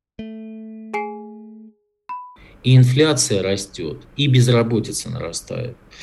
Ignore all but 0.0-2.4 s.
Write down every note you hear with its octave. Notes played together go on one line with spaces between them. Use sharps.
A3
G#4 G#5 C7
B5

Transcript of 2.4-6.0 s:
и инфляция растет, и безработица нарастает.